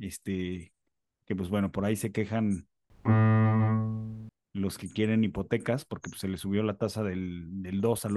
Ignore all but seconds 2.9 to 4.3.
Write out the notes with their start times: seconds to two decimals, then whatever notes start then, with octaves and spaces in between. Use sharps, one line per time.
3.06 A2